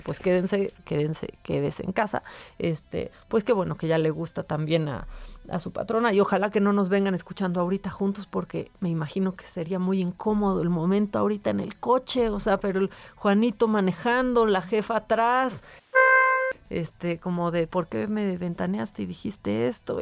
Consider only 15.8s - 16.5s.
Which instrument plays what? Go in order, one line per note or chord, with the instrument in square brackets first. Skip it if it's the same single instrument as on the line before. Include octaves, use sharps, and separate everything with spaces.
[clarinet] C5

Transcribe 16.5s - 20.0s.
este, como de ¿por qué me ventaneaste y dijiste esto?